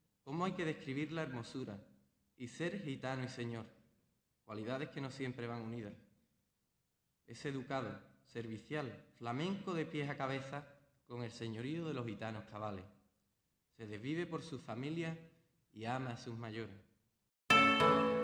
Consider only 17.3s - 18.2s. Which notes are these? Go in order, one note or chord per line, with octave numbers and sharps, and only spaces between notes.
A3 C#4 A4
E3 A3 C#4